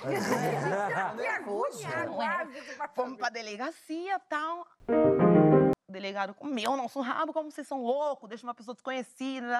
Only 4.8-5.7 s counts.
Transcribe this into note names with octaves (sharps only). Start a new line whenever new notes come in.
A#3 D#4
C3
F3 G#3
D#3
G3 C4